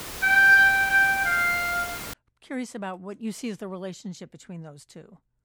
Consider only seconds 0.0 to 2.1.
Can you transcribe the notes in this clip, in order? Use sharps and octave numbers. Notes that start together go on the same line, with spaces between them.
G5
G5
G5
F5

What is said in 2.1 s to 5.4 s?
curious about what you see as the relationship between those two?